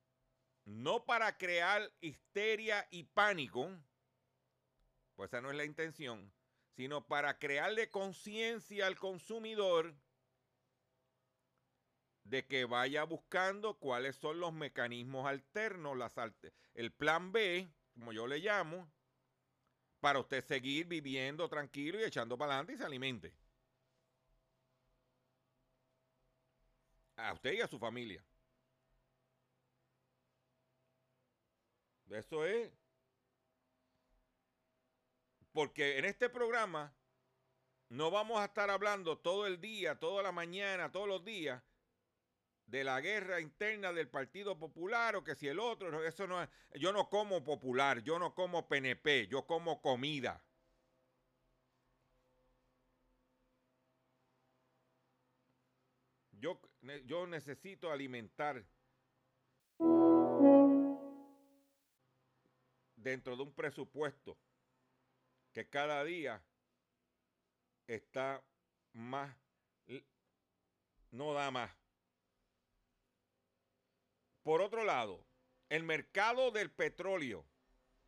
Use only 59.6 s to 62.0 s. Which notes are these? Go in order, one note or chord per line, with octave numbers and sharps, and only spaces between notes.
E2 B2 E4
C#4